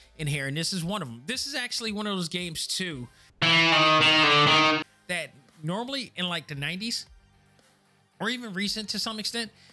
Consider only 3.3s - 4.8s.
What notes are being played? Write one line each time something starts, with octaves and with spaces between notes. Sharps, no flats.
E3
D#3
D#3
D3
D#3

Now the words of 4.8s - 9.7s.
that normally in like the 90s or even recent to some extent,